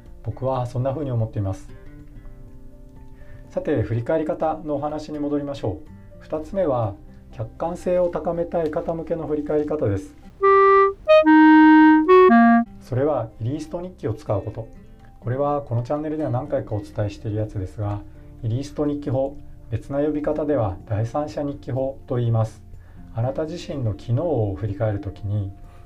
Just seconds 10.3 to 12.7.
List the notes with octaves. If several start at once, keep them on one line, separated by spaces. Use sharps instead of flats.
G4
D#5
D#4
F#4
A#3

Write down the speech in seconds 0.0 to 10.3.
僕はそんな風に思っています。さて振り返り方のお話に戻りましょう。2つ目は 客観性を高めたい方向けの振り返り方です。